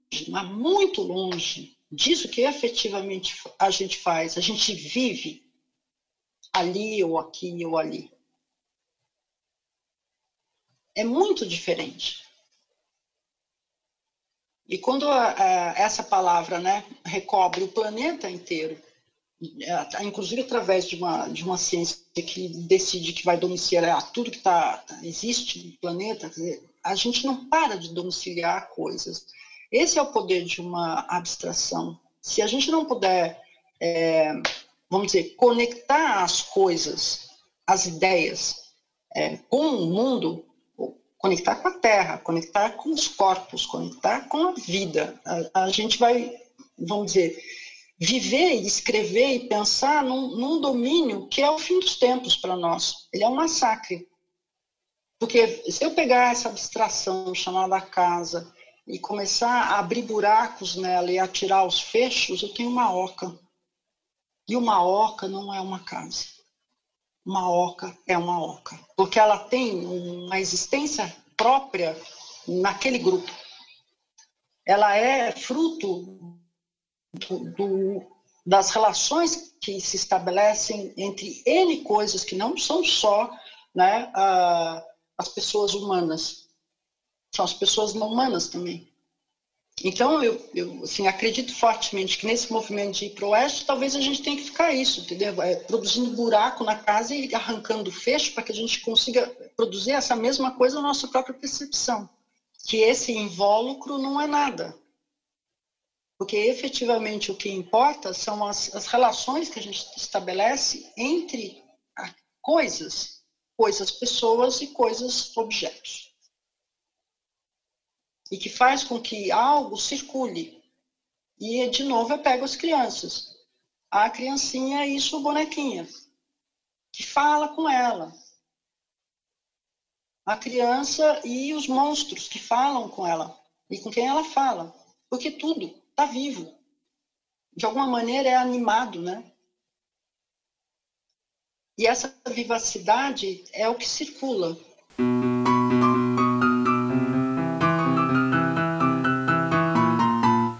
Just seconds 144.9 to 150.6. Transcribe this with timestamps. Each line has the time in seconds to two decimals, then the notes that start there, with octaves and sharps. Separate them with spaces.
144.99 B2
145.22 B2
145.45 B2 B5 C#6
145.70 B2
145.81 C6 D6
145.94 B2
146.17 B2 C#6 D#6
146.41 B2 D#6 F6
146.65 B2 D6 E6
146.89 C3
147.13 C3
147.37 E3
147.61 E3 C6 D6
147.79 C#6 D#6
147.84 C3
147.96 D6 E6
148.09 C3
148.14 D#6 F6
148.32 E3 E6 F#6
148.56 E3 E6 F#6
148.80 C3 D6 E6
149.04 C3 E6 F#6
149.28 E3 E6 F#6
149.51 E3 C#6 D#6
149.75 A#2 B5 C#6
149.99 A#2 A#5 C6
150.23 A#2 A5 B5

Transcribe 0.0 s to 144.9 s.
mas muito longe disso que efetivamente a gente faz, a gente vive. ali ou aqui ou ali. É muito diferente. E quando a, a, essa palavra né, recobre o planeta inteiro, inclusive através de uma, de uma ciência que decide que vai domiciliar tudo que tá, existe no planeta, dizer, a gente não para de domiciliar coisas. Esse é o poder de uma abstração. Se a gente não puder, é, vamos dizer, conectar as coisas, as ideias, é, com o mundo, conectar com a Terra, conectar com os corpos, conectar com a vida, a, a gente vai, vamos dizer, viver e escrever e pensar num, num domínio que é o fim dos tempos para nós. Ele é um massacre. Porque se eu pegar essa abstração chamada casa e começar a abrir buracos nela e atirar os fechos, eu tenho uma oca. E uma oca não é uma casa. Uma oca é uma oca. Porque ela tem uma existência própria naquele grupo. Ela é fruto do, do, das relações que se estabelecem entre N coisas que não são só né, a, as pessoas humanas, são as pessoas não humanas também. Então, eu, eu assim, acredito fortemente que nesse movimento de ir para o oeste, talvez a gente tenha que ficar isso, entendeu? É, produzindo buraco na casa e arrancando fecho para que a gente consiga produzir essa mesma coisa na nossa própria percepção. Que esse invólucro não é nada. Porque efetivamente o que importa são as, as relações que a gente estabelece entre coisas, coisas pessoas e coisas objetos. E que faz com que algo circule. E, de novo, eu pego as crianças. A criancinha é isso, bonequinha, que fala com ela. A criança e os monstros que falam com ela e com quem ela fala. Porque tudo está vivo. De alguma maneira é animado, né? E essa vivacidade é o que circula.